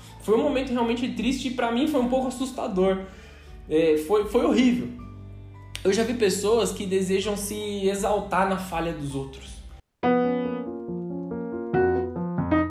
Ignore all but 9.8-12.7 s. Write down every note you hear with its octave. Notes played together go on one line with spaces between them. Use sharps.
F3 B3
C#4
A#3
F4
F3
C#4
A#3
F4
F2 F#4
B3
F3
F2
D#4